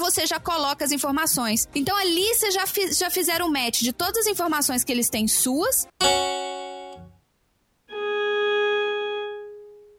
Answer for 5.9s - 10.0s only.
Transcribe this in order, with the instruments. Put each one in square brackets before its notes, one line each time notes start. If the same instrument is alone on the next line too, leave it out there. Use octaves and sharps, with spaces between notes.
[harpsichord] C#4 F#4
[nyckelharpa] G#4 G#5